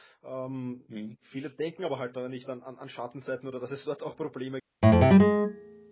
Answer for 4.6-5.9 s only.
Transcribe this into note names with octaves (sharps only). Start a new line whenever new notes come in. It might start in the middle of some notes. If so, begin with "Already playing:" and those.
A2
F2
C3
G3
G#3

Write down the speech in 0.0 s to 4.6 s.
Ähm, mhm. Viele denken aber halt nicht an, an, an, Schattenseiten oder dass es dort auch Probleme